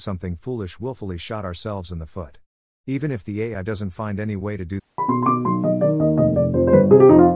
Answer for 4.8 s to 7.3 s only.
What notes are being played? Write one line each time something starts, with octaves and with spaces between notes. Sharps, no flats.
B5
B2 C6
C6
B2 D6
B1 C6
B1 D#5
D#3 D5
D#2 D#5
F1 D#5
F1 D5
F2 C5
C5
G1 B4
C3 G#4
G4
F2 D#4
F4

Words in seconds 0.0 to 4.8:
something foolish, willfully shot ourselves in the foot. Even if the AI doesn't find any way to do